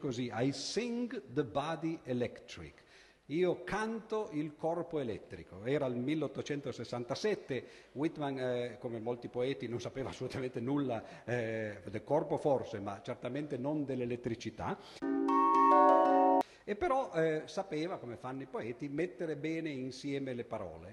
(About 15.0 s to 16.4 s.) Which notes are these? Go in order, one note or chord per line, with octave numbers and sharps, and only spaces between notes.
C#4 E4 G4
A#5 C#6
C#4 E4 G4 A#5 C#6
D5 F#5
C#5 E5
C#4 E4 G4 F#5 A#5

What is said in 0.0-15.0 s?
così, I sing the body electric. Io canto il corpo elettrico. Era il 1867, Whitman, eh, come molti poeti, non sapeva assolutamente nulla eh, del corpo forse, ma certamente non dell'elettricità,